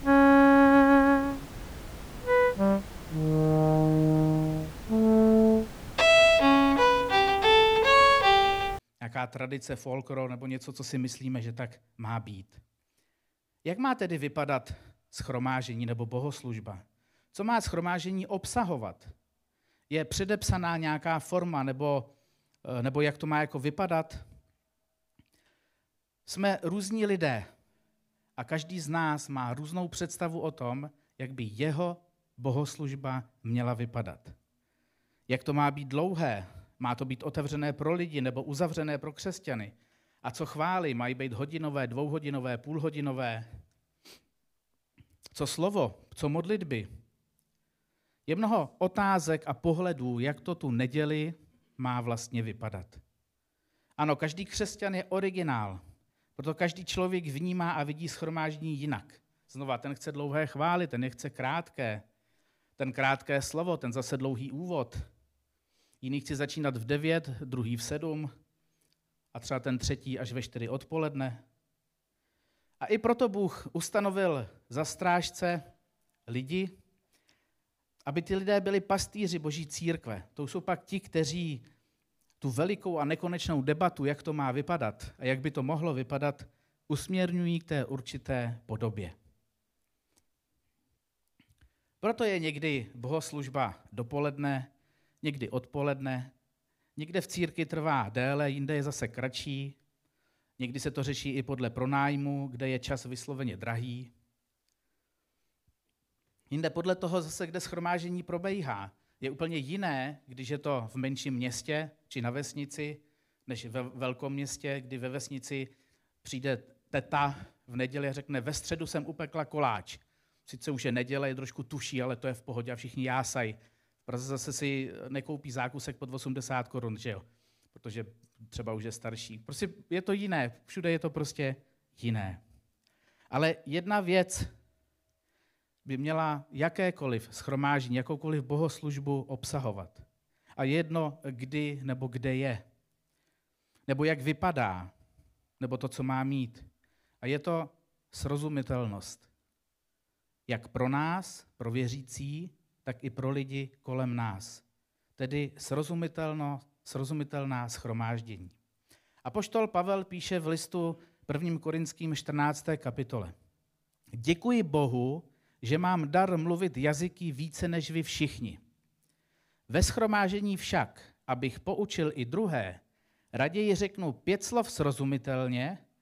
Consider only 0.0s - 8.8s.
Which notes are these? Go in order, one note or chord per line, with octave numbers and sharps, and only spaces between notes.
C#4
B4
G3
D#3
A3
E5
C#4
B4
G4
A4
C#5
G4